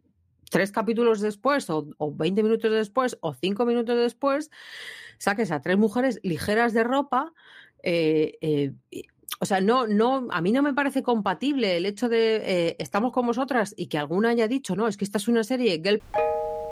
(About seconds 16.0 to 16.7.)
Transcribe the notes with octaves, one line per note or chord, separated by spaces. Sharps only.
A#4 D#5 G#5